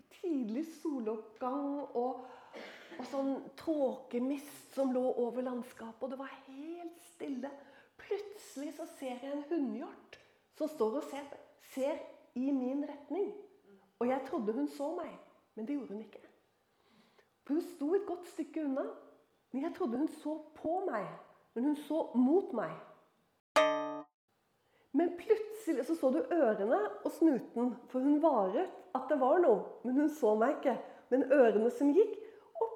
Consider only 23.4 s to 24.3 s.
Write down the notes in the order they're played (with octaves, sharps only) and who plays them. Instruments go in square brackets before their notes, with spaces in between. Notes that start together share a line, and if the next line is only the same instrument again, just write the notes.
[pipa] D3 D#5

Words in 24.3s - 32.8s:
Men plutselig så så du ørene og snuten, for hun varet at det var noe. Men hun så meg ikke. Men ørene som gikk.